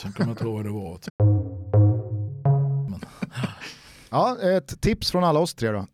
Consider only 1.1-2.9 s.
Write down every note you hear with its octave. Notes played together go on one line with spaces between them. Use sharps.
G#2
F#2
G#2
B2
G#2
C#3
C#3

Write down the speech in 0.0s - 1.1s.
Så kommer inte ihåg vad det var åt.